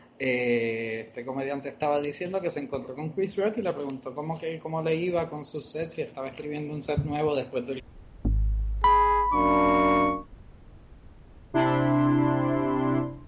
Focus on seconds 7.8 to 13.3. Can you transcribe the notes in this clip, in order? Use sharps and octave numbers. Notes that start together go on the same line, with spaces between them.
G#1
G#4 B5
F#2 A#3 D4 C#6
C3 D4 E4 C6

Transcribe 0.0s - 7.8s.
Eh, este comediante estaba diciendo que se encontró con Chris Rock y le preguntó cómo, que, cómo le iba con sus sets y estaba escribiendo un set nuevo después del